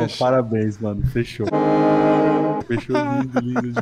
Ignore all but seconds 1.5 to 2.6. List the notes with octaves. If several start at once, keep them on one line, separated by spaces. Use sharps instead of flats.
D3 D#3 G#3 C4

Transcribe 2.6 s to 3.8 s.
fechou lindo, lindo